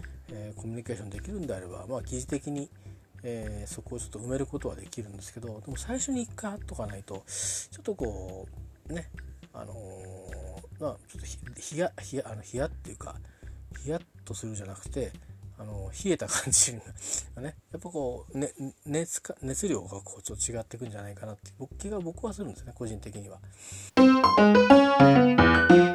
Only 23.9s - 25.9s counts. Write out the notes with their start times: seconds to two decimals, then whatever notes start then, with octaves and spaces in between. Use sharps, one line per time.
23.97 C4
24.24 C6
24.37 G#3
24.55 B4
24.70 C#4
25.00 C#3
25.15 B3
25.38 E2
25.54 F#6
25.69 F3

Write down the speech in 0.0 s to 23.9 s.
えー、コミュニケーションできるんであればまあ疑似的にえー、そこをちょっと埋めることはできるんですけどでも最初に一回会っとかないとちょっとこうねあのー、まあちょっとひやひやあのひやっていうかひやっとするじゃなくてあの冷えた感じがねやっぱこう、ね、熱か熱量がこうちょっと違ってくんじゃないかなって僕気が僕はするんですね個人的には。